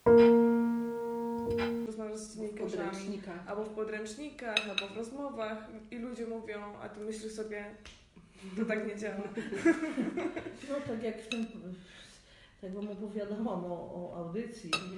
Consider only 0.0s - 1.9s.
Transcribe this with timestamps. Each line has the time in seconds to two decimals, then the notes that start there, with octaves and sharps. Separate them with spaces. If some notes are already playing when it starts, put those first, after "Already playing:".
0.06 A#3
1.46 A#3